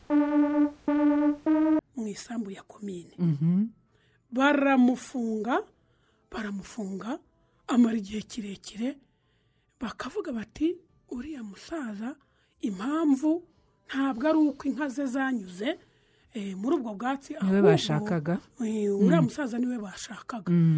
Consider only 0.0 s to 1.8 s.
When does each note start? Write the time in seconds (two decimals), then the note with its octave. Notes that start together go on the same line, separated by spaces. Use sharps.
0.10 D4
0.88 D4
1.46 D#4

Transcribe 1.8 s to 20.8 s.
mu isambu ya komine baramufunga baramufunga amara igihe kirekire bakavuga bati uriya musaza impamvu ntabwo ari uko inka ze zanyuze eh, muri ubwo bwatsi ahubwo, eh, uriya musaza ni we bashakaga.